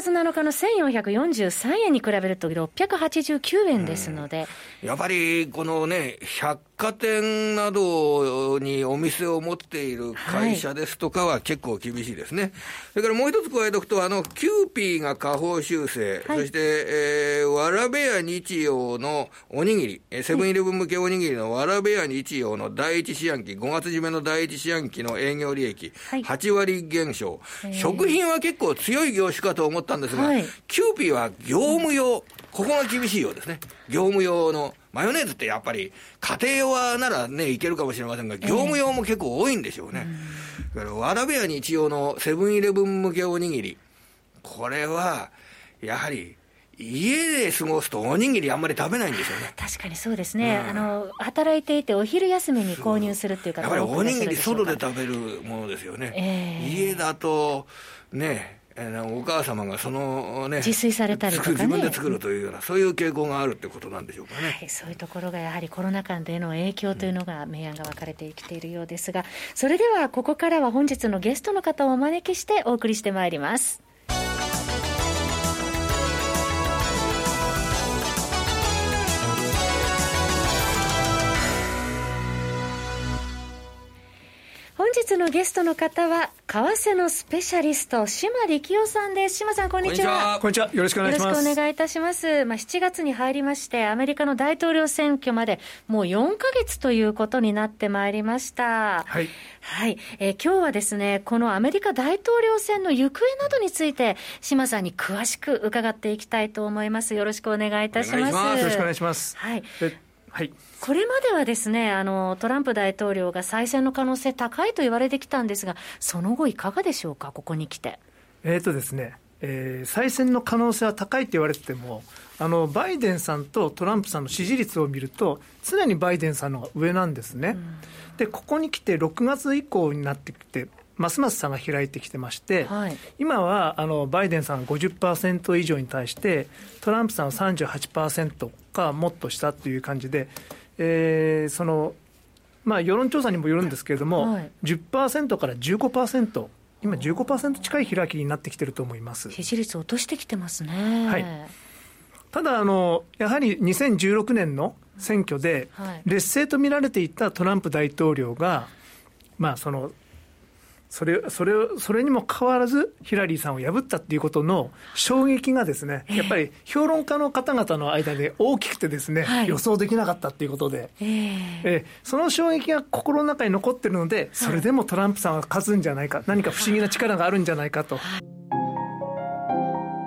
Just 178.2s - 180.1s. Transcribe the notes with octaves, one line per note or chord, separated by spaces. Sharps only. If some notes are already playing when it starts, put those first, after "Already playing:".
Already playing: C#3 F3
C3 E3 G3 C4 G#5
A#5
C#5
F5
F5
E3 G3 C4 G5
A#5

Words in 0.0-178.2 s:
1月7日の1443円に比べると689円ですので。うん、やっぱり、このね、百貨店などにお店を持っている会社ですとかは結構厳しいですね。はい、それからもう一つ加えておくと、あの、キューピーが下方修正、はい、そして、えー、わらべや日洋のおにぎり、セブンイレブン向けおにぎりのわらべや日洋の第一四半期、5月締めの第一四半期の営業利益、はい、8割減少。食品は結構強い業種かと思ったんですが、はい、キューピーは業務用、ここが厳しいようですね。業務用のマヨネーズってやっぱり、家庭用はならね、いけるかもしれませんが、業務用も結構多いんでしょうね。だから、わらべや日洋のセブンイレブン向けおにぎり。これは、やはり、家で過ごすとおにぎりあんまり食べないんですよね。確かにそうですね。うん、あの、働いていてお昼休みに購入するっていう方やっぱりおにぎり外で食べるものですよね。えー、家だと、ね、お母様がそのね、自炊されたりとか、ね、自分で作るというような、そういう傾向があるってことなんでしょうかね。はい、そういうところがやはりコロナ禍での影響というのが明暗が分かれてきているようですが、それではここからは本日のゲストの方をお招きしてお送りしてまいります。日のゲストの方は、為替のスペシャリスト、島力夫さんです。島さん、こんにちは。こんにちは。よろしくお願いします。よろしくお願いいたします。まあ、7月に入りまして、アメリカの大統領選挙までもう4ヶ月ということになってまいりました。はい。はい。えー、今日はですね、このアメリカ大統領選の行方などについて、島さんに詳しく伺っていきたいと思います。よろしくお願いいたします。ますよろしくお願いします。はい。はい、これまではですねあの、トランプ大統領が再選の可能性高いと言われてきたんですが、その後、いかがでしょうか、ここに来て。えーとですねえー、再選の可能性は高いって言われてても、あのバイデンさんとトランプさんの支持率を見ると、常にバイデンさんの方が上なんですね。うん、で、ここに来て、6月以降になってきて、ますます差が開いてきてまして、はい、今はあのバイデンさん50%以上に対して、トランプさんは38%かもっとしたという感じで、えー、その まあ、世論調査にもよるんですけれども、はい、10%から15%、今15%近い開きになってきてると思います。支持率落としてきてますね。はい、ただあの、やはり2016年の選挙で、劣勢と見られていたトランプ大統領が、まあ、そのそれ、それを、それにもかかわらず、ヒラリーさんを破ったっていうことの衝撃がですね、やっぱり評論家の方々の間で大きくてですね、はい、予想できなかったっていうことで、えー、えその衝撃が心の中に残ってるので、それでもトランプさんは勝つんじゃないか、何か不思議な力があるんじゃないかと